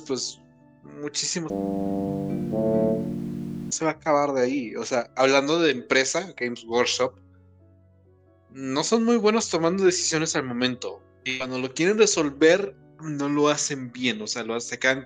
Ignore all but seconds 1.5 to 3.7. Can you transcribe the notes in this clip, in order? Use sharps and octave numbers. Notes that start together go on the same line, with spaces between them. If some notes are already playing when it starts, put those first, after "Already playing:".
Already playing: G2 F3 A3 C#4
F3
A3 C#4
D3
F#3 A#3 D4 F4
A2 D3
F#3 A#3 D4 F4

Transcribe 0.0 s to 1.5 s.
pues, muchísimo